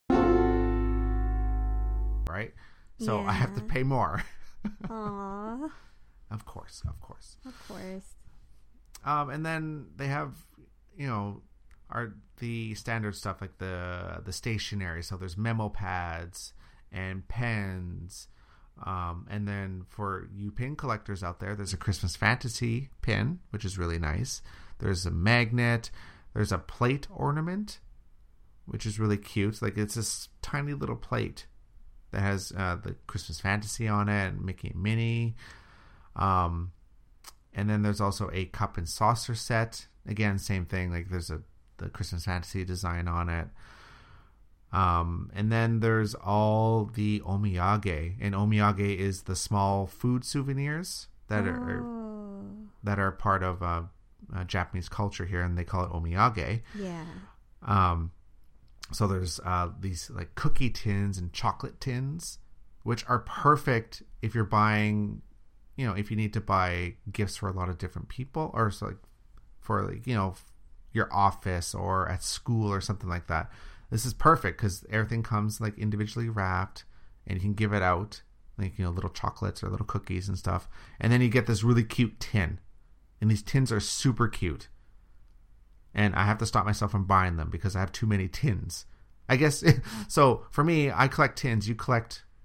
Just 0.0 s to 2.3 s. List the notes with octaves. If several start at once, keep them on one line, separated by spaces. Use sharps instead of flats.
G#1 C4 F4 F#4 A4